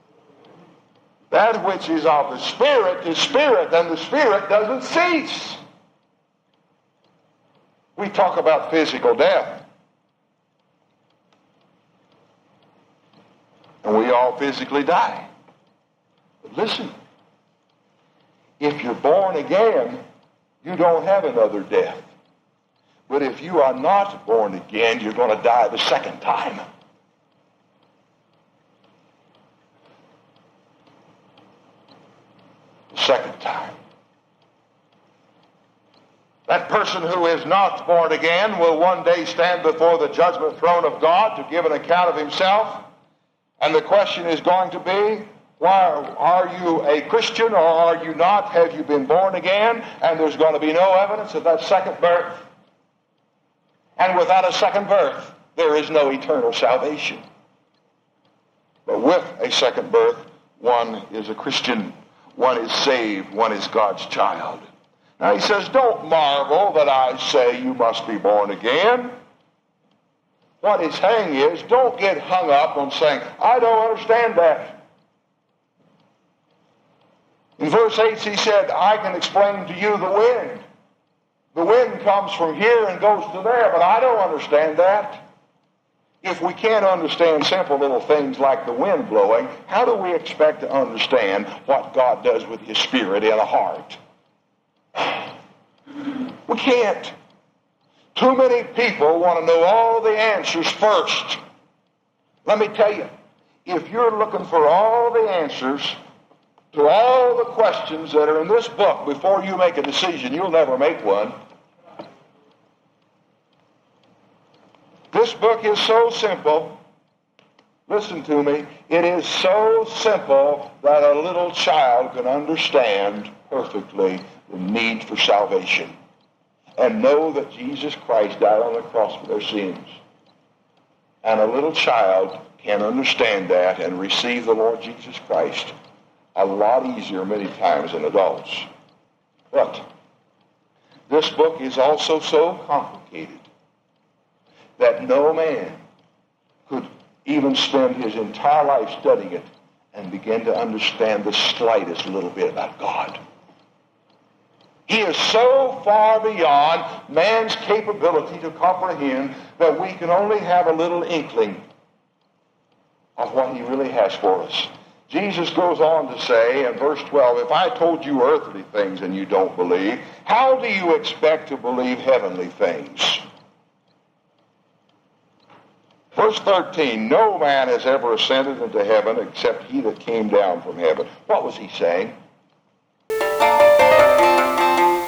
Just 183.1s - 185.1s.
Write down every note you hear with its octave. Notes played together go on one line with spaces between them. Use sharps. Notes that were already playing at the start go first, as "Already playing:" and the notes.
Already playing: A4
G3
A#3 D4
G3 D5
A#3 D4 C5
D#5
C3 D5
F3 C4
C3
F3 C4
F3